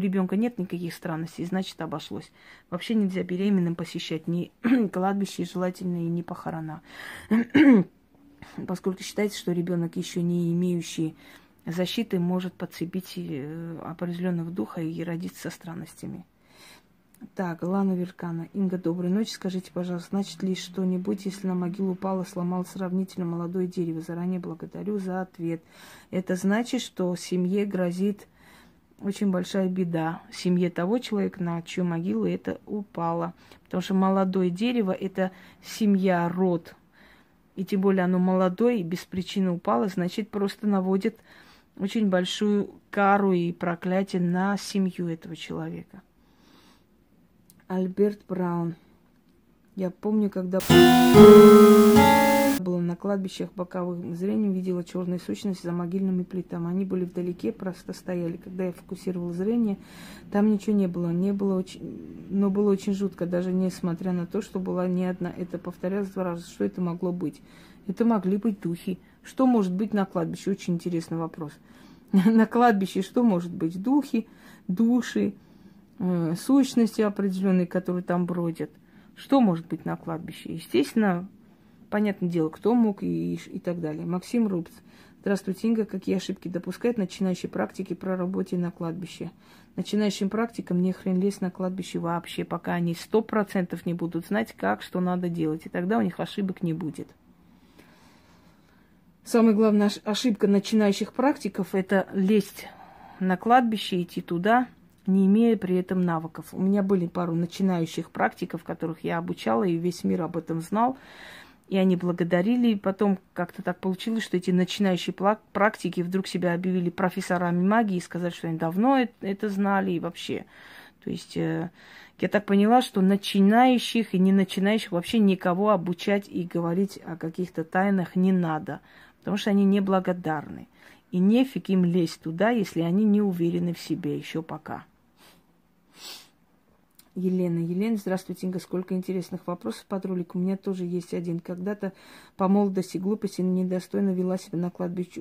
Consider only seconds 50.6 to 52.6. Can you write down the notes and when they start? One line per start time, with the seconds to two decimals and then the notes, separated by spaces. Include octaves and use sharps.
50.70 B3 F4 F#5
51.14 G#3 A3
51.96 C#4 D4